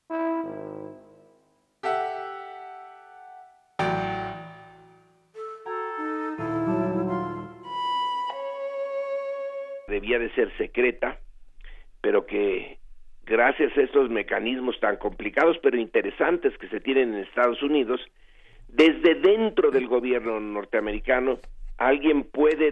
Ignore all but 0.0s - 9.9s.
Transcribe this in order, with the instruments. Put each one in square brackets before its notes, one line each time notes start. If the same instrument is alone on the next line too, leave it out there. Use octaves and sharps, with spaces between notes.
[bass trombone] E4
G#1
[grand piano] G4 A4 E5 F#5
A1 F#3 D5 G5
[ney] A4
[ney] F#4 [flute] A4 [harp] G5 A#5 G#6
[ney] D#4
[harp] D#1 F4 D#7 [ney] E4 [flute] A4
[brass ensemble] F#3 [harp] G3 [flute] A5
[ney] F4 [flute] C6
[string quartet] B5
C#5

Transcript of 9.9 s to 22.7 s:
debía de ser secreta, pero que gracias a estos mecanismos tan complicados pero interesantes que se tienen en Estados Unidos, desde dentro del gobierno norteamericano alguien puede